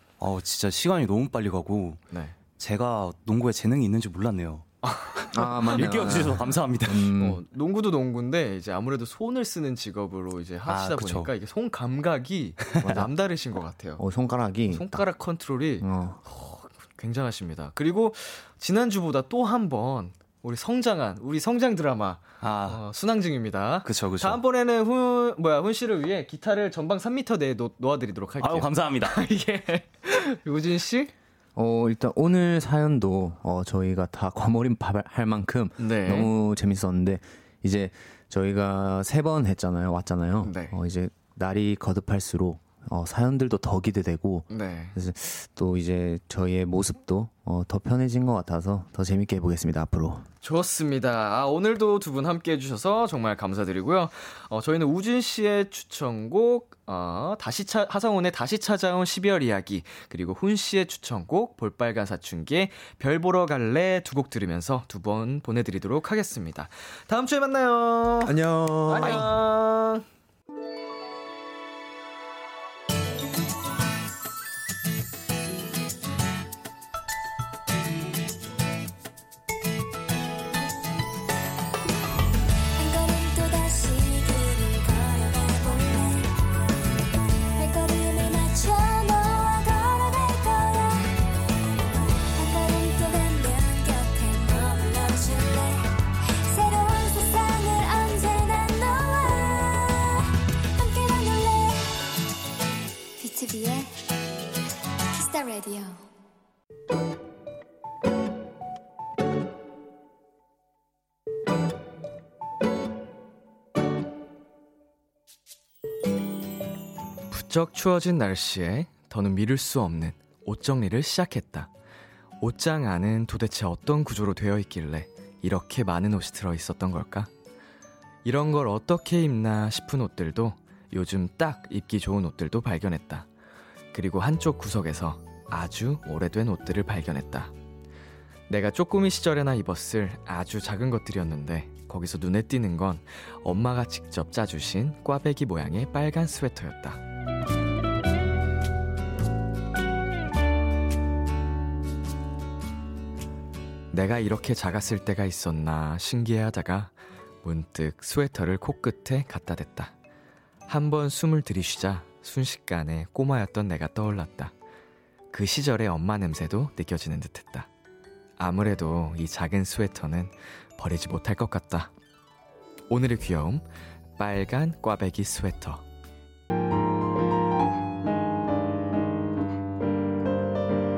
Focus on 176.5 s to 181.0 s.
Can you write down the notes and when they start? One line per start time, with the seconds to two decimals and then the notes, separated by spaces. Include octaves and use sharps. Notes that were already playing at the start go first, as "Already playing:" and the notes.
Already playing: G#2 F3 A#3 G5 G#5
176.71 G#2 A#5
177.01 C6
177.16 F3 A#3
177.31 A#5
177.51 G5
177.59 G2 G#5
178.04 D#3 G#3
178.48 G2 D5
178.93 D#3 G#3
179.37 G2
179.80 D3 G3 A#3
180.25 G2 C5
180.55 D5
180.69 D3 G3 A#3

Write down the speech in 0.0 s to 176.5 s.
어, 진짜 시간이 너무 빨리 가고, 네. 제가 농구에 재능이 있는지 몰랐네요. 아, 맞네. 얘기해 주셔서 감사합니다. 음, 어, 농구도 농구인데 이제 아무래도 손을 쓰는 직업으로 이제 하시다 아. 보니까 이게 손 감각이 남다르신 것 같아요. 어, 손가락이 손가락 컨트롤이 어, 굉장하십니다. 그리고 지난주보다 또 한 번 우리 성장한 우리 성장 드라마 아, 어, 순항 중입니다. 그쵸, 그쵸. 다음번에는 훈 뭐야 훈 씨를 위해 기타를 전방 3m 내에 놓, 놓아드리도록 할게요. 아유, 감사합니다. 이게 우진 씨? 어, 일단 오늘 사연도 어, 저희가 다 과몰입 할 만큼 네. 너무 재밌었는데 이제 저희가 세 번 했잖아요. 왔잖아요. 네. 어, 이제 날이 거듭할수록 어, 사연들도 더 기대되고 네. 그래서 또 이제 저희의 모습도 어, 더 편해진 것 같아서 더 재밌게 해보겠습니다. 앞으로. 좋습니다. 아, 오늘도 두 분 함께 해주셔서 정말 감사드리고요. 어, 저희는 우진 씨의 추천곡, 어, 다시 차, 하성운의 다시 찾아온 12월 이야기, 그리고 훈 씨의 추천곡, 볼빨간 사춘기의 별 보러 갈래 두 곡 들으면서 두 번 보내드리도록 하겠습니다. 다음 주에 만나요. 안녕. 안녕. 키스타 라디오 부쩍 추워진 날씨에 더는 미룰 수 없는 옷 정리를 시작했다. 옷장 안은 도대체 어떤 구조로 되어 있길래 이렇게 많은 옷이 들어 있었던 걸까? 이런 걸 어떻게 입나 싶은 옷들도 요즘 딱 입기 좋은 옷들도 발견했다. 그리고 한쪽 구석에서 아주 오래된 옷들을 발견했다. 내가 쪼꼬미 시절에나 입었을 아주 작은 것들이었는데 거기서 눈에 띄는 건 엄마가 직접 짜주신 꽈배기 모양의 빨간 스웨터였다. 내가 이렇게 작았을 때가 있었나 신기해하다가 문득 스웨터를 코끝에 갖다 댔다. 한 번 숨을 들이쉬자 순식간에 꼬마였던 내가 떠올랐다. 그 시절의 엄마 냄새도 느껴지는 듯 했다. 아무래도 이 작은 스웨터는 버리지 못할 것 같다. 오늘의 귀여움, 빨간 꽈배기 스웨터.